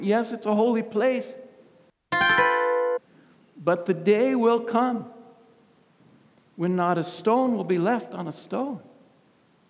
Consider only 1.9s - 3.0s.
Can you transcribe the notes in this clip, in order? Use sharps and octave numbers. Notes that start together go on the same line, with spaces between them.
F4
G5
A4
B4